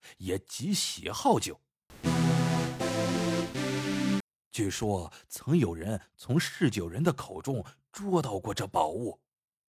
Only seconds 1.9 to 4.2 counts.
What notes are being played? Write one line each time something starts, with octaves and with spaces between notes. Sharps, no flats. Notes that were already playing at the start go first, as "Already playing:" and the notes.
E2 C3 E3 B3
A2 F3 C4 E4
C3 G3 D4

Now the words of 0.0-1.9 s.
也极喜好酒。